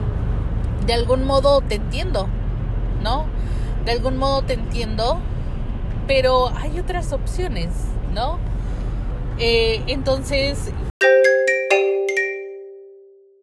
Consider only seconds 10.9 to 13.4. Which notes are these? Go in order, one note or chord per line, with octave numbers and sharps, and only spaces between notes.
G4 C5 G5 G6 A#6
G#6 C7
A#6 D7
G4 D5 G5 C7 D#7
C7
A#6 D7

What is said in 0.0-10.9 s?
de algún modo te entiendo, ¿no? de algún modo te entiendo, pero hay otras opciones, ¿no? Eh, entonces,